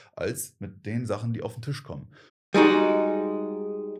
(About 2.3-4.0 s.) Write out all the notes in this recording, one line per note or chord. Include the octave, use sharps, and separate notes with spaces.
G3 G#3 D#4 F#4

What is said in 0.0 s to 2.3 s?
als mit den Sachen, die auf den Tisch kommen.